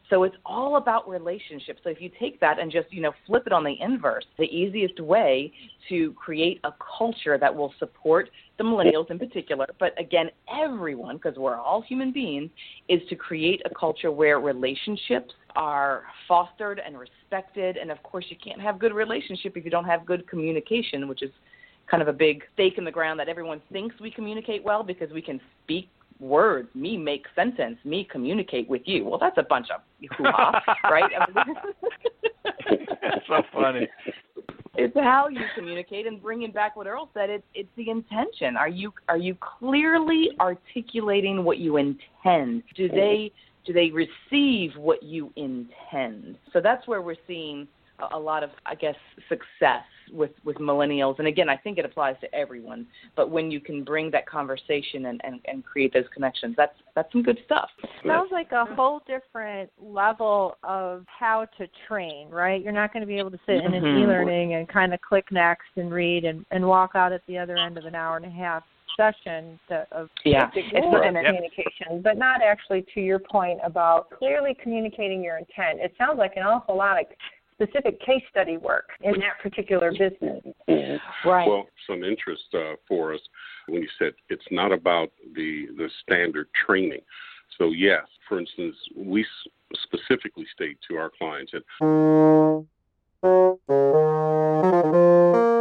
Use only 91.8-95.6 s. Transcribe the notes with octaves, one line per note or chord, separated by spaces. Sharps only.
D#3
F#3
C#3
D#3
F#3
F3
D#3
F3
A#3